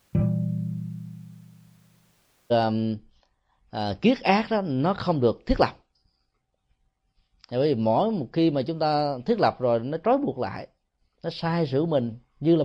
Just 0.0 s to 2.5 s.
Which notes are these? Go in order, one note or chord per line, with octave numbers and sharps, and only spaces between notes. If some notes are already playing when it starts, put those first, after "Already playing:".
A#2 E3 G3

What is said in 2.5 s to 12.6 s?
um, à, kiết ác đó nó không được thiết lập? Bởi vì mỗi một khi mà chúng ta thiết lập rồi nó trói buộc lại nó sai sử mình như là